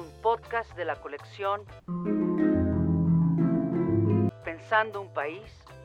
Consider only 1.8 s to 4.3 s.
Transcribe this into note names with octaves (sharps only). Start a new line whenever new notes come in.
F3
G#3 C4 D#4
F3
G#3 C4 D#4
F2
C3 E3
F2
C3 E3
C#3
F3 A3 C4 E4
C#3
F3 A3 C4 E4
G#2
E3 G#3 C4 F4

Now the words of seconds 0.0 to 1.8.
un podcast de la colección